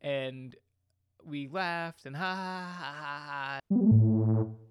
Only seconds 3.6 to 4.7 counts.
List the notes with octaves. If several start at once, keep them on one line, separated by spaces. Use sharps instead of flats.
G3
B3
G3
A3
A2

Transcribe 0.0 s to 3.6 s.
And we laughed and ha ha ha ha ha.